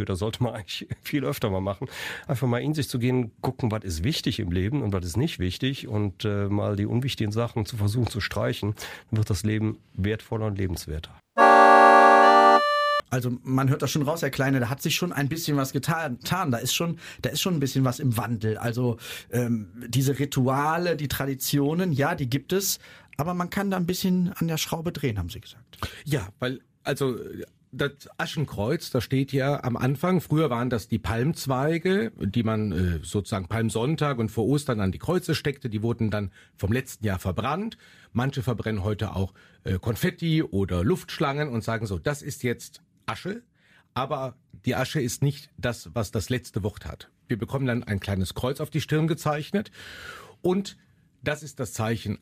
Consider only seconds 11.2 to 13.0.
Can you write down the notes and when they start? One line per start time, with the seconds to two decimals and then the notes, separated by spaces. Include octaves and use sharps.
11.38 A#3 D4 G4 C#5
12.22 D5